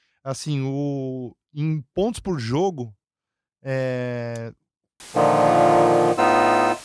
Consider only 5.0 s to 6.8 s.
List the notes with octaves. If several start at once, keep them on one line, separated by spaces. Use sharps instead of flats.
A#2 D3 D#3 F3
A2 B3 D#4 F4 E6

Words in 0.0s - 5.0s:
Assim, o... em pontos por jogo, é...